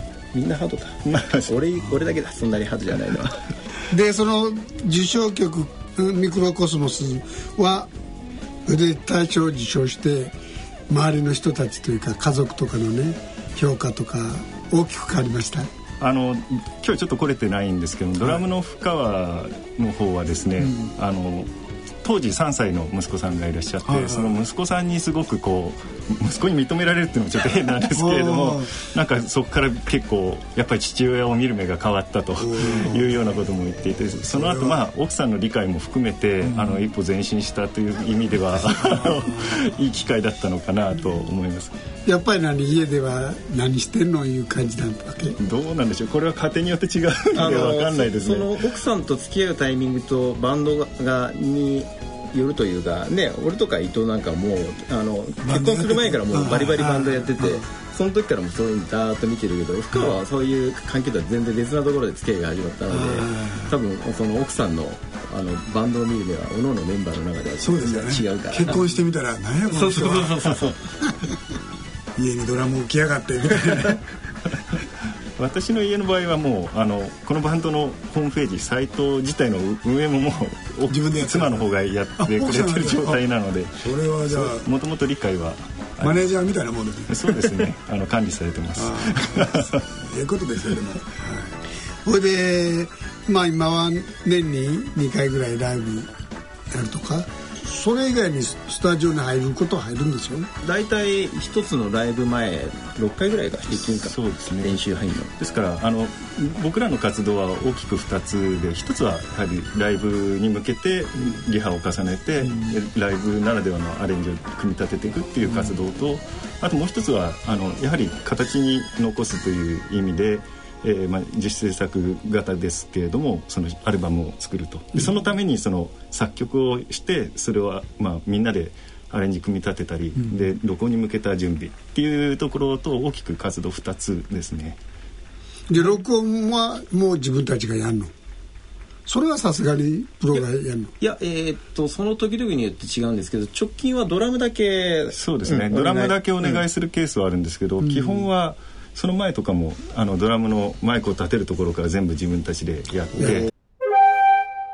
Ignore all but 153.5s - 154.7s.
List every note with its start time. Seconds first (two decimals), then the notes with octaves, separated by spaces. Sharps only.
153.81 C5
153.86 G#4
153.91 G5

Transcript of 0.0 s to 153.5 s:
みんなハードか俺俺だけだそんなにハードじゃないのはでその受賞曲「ミクロコスモス」はで大賞を受賞して周りの人たちというか家族とかのね評価とか大きく変わりました。あの今日ちょっと来れてないんですけどドラムの深川の方はですね、うん、あの 当時3歳の息子さんがいらっしゃって、はいはい、その息子さんにすごくこ う息子に認められるっていうのもちょっと変なんですけれどもなんかそこから結構やっぱり父親を見る目が変わったというようなことも言っていてその後まあ奥さんの理解も含めて、あの一歩前進したという意味ではいい機会だったのかなと思います。やっぱり何家では何してんのいう感じなわけ？どうなんでしょう。これは家庭によって違うので分かんないですね。その奥さんと付き合うタイミングとバンドがによるというかね俺とか伊藤なんかもうあの結婚する前からもうバリバリバンドやっててその時からもそういうのダーッと見てるけど深川はそういう関係とは全然別なところで付き合いが始まったので多分その奥さんのあのバンドを見る目は各々メンバーの中ではそうですよね。違うから。結婚してみたら何やこの人は。家にドラム置きやがってみたいな私の家の場合はもうあのこのバンドのホームページサイト自体の運営ももう自分で妻の方がやってくれてる状態なので。それはじゃあもともと理解はマネージャーみたいなもんですね。そうですね。あの管理されてます。ええことですよでも、はい、それでまあ今は 年に2回ぐらいライブやるとか それ以外にスタジオに入ることは入るんですよ 大体一つのライブ前6回ぐらいが平均かそうですね。練習入るの。ですからあの 僕らの活動は大きく2つで1つはやはりライブに向けて リハを重ねて、うん、ライブならではのアレンジを組み立てていくっていう活動と、うん、あともう一つはあのやはり形に残すという意味でえーまあ、自主制作型ですけれどもそのアルバムを作ると。でそのためにその作曲をしてそれを、まあ、みんなで アレンジ組み立てたり、うん、で録音に向けた準備っていうところと大きく活動2つですね。で録音はもう自分たちがやるの？それはさすがにプロがやるの？いやえー、っとその時々によって違うんですけど直近はドラムだけそうですね、うん、ドラムだけお願いするケースはあるんですけど、うん、基本は、その前とかもあのドラムのマイクを立てるところから全部自分たちでやって